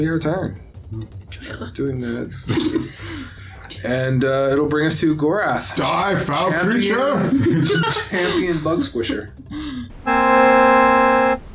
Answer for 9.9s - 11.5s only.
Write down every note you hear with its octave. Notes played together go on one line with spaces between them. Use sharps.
A#3 C4 C5 G#5 E6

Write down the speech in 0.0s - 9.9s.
be her turn. Doing that, and uh, it'll bring us to Gorath, Die, foul Champion. creature! champion bug squisher.